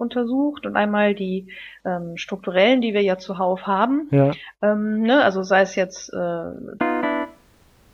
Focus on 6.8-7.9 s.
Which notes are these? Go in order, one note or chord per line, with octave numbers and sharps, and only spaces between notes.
B3 D#4 F4
D4 E4